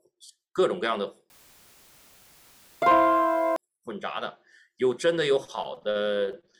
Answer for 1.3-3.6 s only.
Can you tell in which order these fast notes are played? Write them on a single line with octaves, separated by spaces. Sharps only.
F5 C5 E4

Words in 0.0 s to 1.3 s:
各种各样的